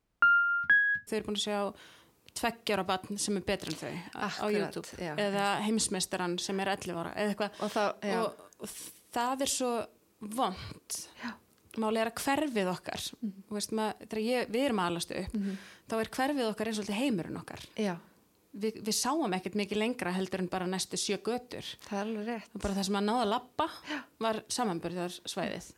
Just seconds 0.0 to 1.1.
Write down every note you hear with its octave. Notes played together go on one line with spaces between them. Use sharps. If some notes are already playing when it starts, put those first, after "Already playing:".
F6
G#6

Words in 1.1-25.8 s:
þau eru búin að sjá tveggjára barn sem er betur en þau á- á Akkurat, YouTube. já. eða heimsmeistaran sem er 11 ára eða eitthvað. Og já, og, og það er svo vond já, máli er að hverfið okkar mm veist, maður, þegar ég, við erum að alastu upp þá er hverfið okkar eins og alltaf heimurinn okkar. Já, Vi, við sáum ekkert mikið lengra heldur en bara næstu sjö götur. Það er alveg rétt. Bara það sem að náða að lappa var samanbörðarsvæðið